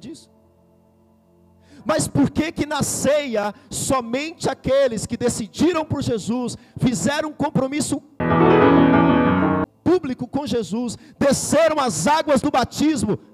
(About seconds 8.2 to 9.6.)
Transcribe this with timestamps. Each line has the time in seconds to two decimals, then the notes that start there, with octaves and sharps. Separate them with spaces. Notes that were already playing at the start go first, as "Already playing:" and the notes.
Already playing: E2 B2
8.30 E2
8.40 F#4 A4
8.46 B2 G#4 B4
8.61 E2 C#4
8.77 B2
8.93 E2
9.09 B2
9.25 F#2
9.42 D#3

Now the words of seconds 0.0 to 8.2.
disso? Mas por que que na ceia somente aqueles que decidiram por Jesus, fizeram um compromisso